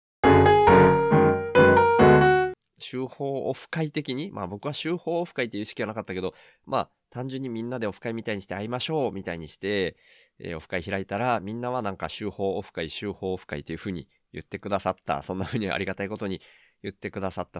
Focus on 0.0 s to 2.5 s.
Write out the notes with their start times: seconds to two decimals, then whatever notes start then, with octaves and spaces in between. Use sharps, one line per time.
0.24 F#1 F#2 D3 G#4
0.46 G#4
0.67 F#1 F#2 D3 A#4
1.11 F#2 D#3 G#3
1.55 F#2 D#3 G#3 B4
1.77 A#4
1.99 D2 D3 G#3 B3 F#4
2.21 F#4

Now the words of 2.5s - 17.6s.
修法オフ会的に、まあ僕は修法オフ会っていう意識はなかったけど、まあ単純にみんなでオフ会みたいにして会いましょうみたいにして、えー、オフ会開いたら、みんなはなんか修法オフ会、修法オフ会という風に言ってくださった、そんな風にありがたいことに言ってくださった。